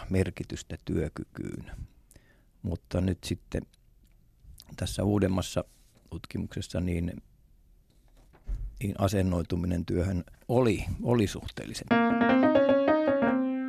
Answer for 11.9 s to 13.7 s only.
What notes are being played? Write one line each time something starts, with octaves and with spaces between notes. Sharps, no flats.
A#3
A#3
A#3
C4
D#4
C#4
C#4
D#4
C#4
A#3
C4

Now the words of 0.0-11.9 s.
merkitystä työkykyyn. Mutta nyt sitten tässä uudemmassa tutkimuksessa niin, niin asennoituminen työhön oli, oli suhteellisen